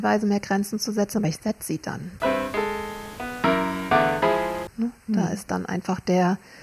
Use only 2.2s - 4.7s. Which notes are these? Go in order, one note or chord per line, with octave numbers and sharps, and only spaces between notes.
G2 C4 B4 E5
G#3 A4
B3
F#2 E4 A#4 E6
E2 D3 A3 B3 F#5 D6
F3 G#3 E4 G#4 B5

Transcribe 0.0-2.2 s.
Weise mehr Grenzen zu setzen, aber ich setze sie dann.